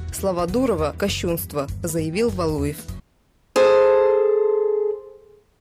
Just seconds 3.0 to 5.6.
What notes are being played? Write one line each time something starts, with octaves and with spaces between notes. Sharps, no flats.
G#4 A4 C5